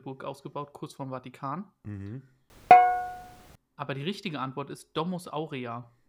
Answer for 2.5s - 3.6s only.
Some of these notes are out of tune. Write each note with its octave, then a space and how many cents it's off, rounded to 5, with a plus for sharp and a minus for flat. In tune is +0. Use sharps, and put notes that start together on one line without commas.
F#5 -30